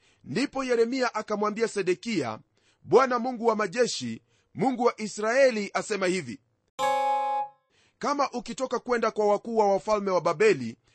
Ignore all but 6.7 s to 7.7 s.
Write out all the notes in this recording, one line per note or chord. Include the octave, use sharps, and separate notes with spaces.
C4 C#5 G#5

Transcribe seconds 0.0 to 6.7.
ndipo yeremia akamwambia sedekia bwana mungu wa majeshi mungu wa israeli asema hivi